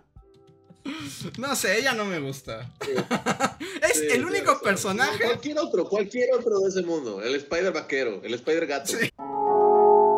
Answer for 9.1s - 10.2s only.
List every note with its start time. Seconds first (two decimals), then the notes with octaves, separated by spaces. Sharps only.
9.19 C#3 A4
9.32 G#4
9.47 F#3 A3 F#4
9.61 G#4
9.75 C#3 A4